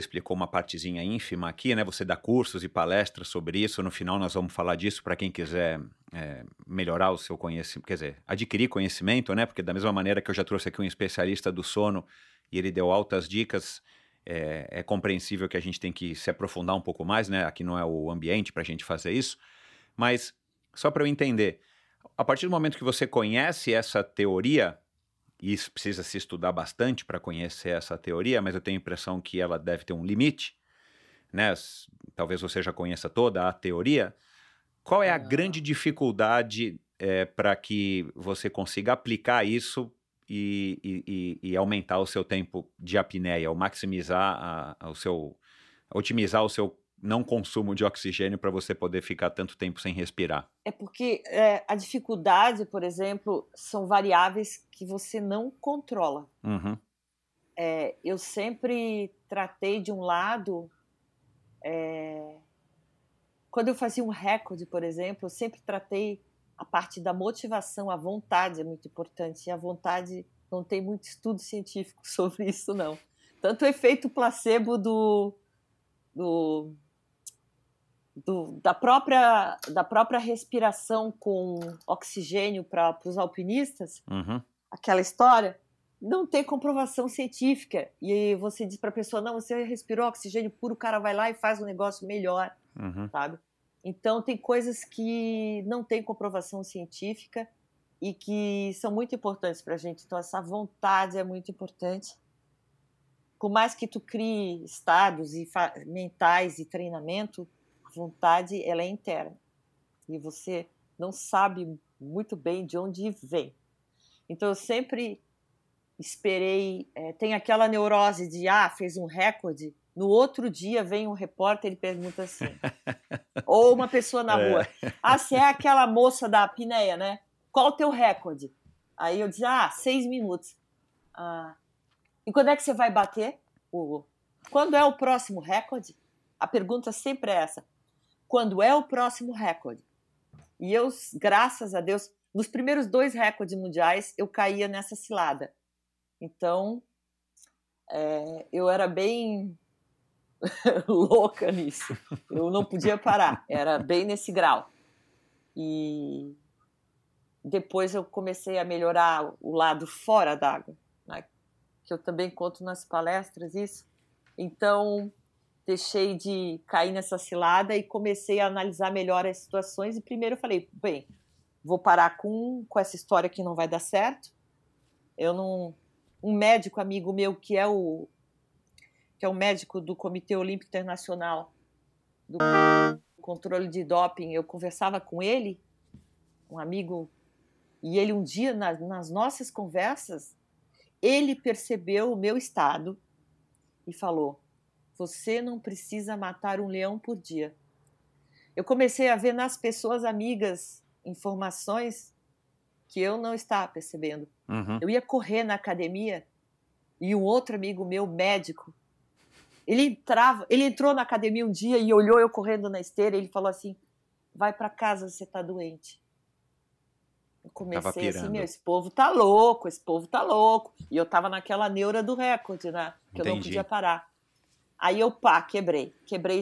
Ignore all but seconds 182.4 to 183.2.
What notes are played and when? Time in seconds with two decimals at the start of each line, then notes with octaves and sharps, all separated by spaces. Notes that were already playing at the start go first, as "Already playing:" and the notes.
Already playing: D#3 A#3 D#4
182.52 G4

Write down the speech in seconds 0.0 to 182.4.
explicou uma partezinha ínfima aqui, né? Você dá cursos e palestras sobre isso. No final nós vamos falar disso para quem quiser é, melhorar o seu conhecimento, quer dizer, adquirir conhecimento, né? Porque da mesma maneira que eu já trouxe aqui um especialista do sono e ele deu altas dicas, é, é compreensível que a gente tem que se aprofundar um pouco mais, né? Aqui não é o ambiente para a gente fazer isso. Mas só para eu entender, a partir do momento que você conhece essa teoria, e isso precisa se estudar bastante para conhecer essa teoria, mas eu tenho a impressão que ela deve ter um limite, né? Talvez você já conheça toda a teoria. Qual é a Não. grande dificuldade para que você consiga aplicar isso e, e- e- e aumentar o seu tempo de apneia, ou maximizar a- a- o seu, otimizar o seu não consumo de oxigênio para você poder ficar tanto tempo sem respirar? É porque é, a dificuldade, por exemplo, são variáveis que você não controla. Uhum, É, eu sempre tratei de um lado. é, quando eu fazia um recorde, por exemplo, eu sempre tratei a parte da motivação, a vontade é muito importante. E a vontade não tem muito estudo científico sobre isso, não. Tanto o efeito placebo do, do, do- da, própria, da própria respiração com oxigênio para os alpinistas, uhum, aquela história, não tem comprovação científica. E você diz para a pessoa: não, você respirou oxigênio puro, o cara vai lá e faz um negócio melhor, uhum. sabe? Então, tem coisas que não tem comprovação científica e que são muito importantes para a gente. Então, essa vontade é muito importante. Por mais que tu crie estados e mentais e treinamento, vontade ela é interna e você não sabe muito bem de onde vem. Então, eu sempre esperei. eh, tem aquela neurose de ah, fez um recorde. No outro dia vem um repórter e pergunta assim, ou uma pessoa na rua, ah, você é aquela moça da apneia, né? Qual o teu recorde? Aí eu dizia, ah, seis minutos. Ah, e quando é que você vai bater, Hugo? Quando é o próximo recorde? A pergunta sempre é essa. Quando é o próximo recorde? E eu, graças a Deus, nos primeiros dois recordes mundiais, eu caía nessa cilada. Então, é, eu era bem louca nisso. Eu não podia parar. Era bem nesse grau. E depois eu comecei a melhorar o lado fora d'água, né? que eu também conto nas palestras isso. Então, deixei de cair nessa cilada e comecei a analisar melhor as situações. E primeiro eu falei, bem, vou parar com, com essa história que não vai dar certo. Eu não. Um médico amigo meu que é o que é o médico do Comitê Olímpico Internacional do